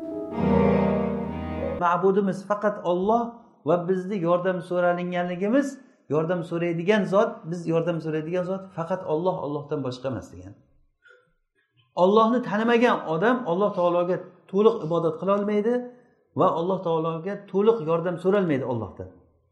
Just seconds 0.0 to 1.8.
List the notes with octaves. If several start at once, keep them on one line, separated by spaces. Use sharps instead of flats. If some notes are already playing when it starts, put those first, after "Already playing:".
Already playing: D#4 E4 G4
G#4
E2 C#3 G3 A#3 G#4
A#4
B4
C#5
C#5
D#5
E2 D#3 G#3
B4
C#5